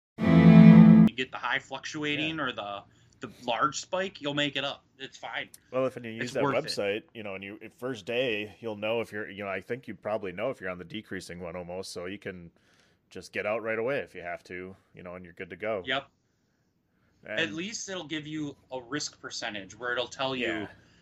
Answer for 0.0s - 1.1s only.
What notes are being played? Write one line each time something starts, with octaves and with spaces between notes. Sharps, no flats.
F2 E3 A3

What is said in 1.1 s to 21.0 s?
you get the high fluctuating or the the large spike. You'll make it up. It's fine. Well, if you use It's that worth it. website, you know, and you first day, you'll know if you're, you know, I think you probably know if you're on the decreasing one almost, so you can just get out right away if you have to, you know, and you're good to go. Yep. And- At least it'll give you a risk percentage where it'll tell you, Yeah.